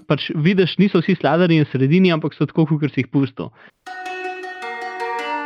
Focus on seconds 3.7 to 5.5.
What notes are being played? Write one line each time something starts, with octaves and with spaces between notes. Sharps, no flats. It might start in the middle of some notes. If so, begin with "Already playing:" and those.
F#4
F#4
F#4
F#4
A#3
F#4
A#3
D4